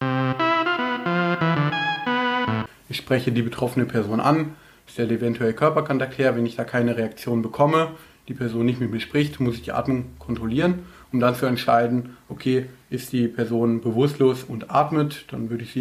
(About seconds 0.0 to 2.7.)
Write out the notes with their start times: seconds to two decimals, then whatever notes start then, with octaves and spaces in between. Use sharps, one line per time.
0.01 C3
0.40 E4
0.66 F4
0.79 B3
1.06 F3
1.41 E3
1.57 D3
1.72 G#5
2.07 B3
2.47 A2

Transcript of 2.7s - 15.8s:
ich spreche die betroffene Person an, stelle eventuell Körperkontakt her. Wenn ich da keine Reaktion bekomme, die Person nicht mit mir spricht, muss ich die Atmung kontrollieren, um dann zu entscheiden, okay, ist die Person bewusstlos und atmet, dann würde ich sie